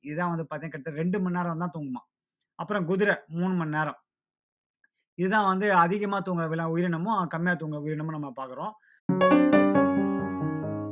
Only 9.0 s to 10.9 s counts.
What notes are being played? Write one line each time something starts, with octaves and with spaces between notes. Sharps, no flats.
F#3
C#5
C4 D4 D5
G3 D4 D5
F#2 C#4 C#5
G3
F#2
D#3
G#2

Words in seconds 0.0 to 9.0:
இதுதான் வந்து பார்த்தீங்கன்னா, கிட்டத்தட்ட ரெண்டு மணி நேரம் தான் தூங்குமா அப்புறம் குதிரை மூணு மணி நேரம். இதுதான் வந்து அதிகமாக தூங்குற வில உயிரினமும், கம்மியாக தூங்குற உயிரினமும் நம்ம பார்க்குறோம்.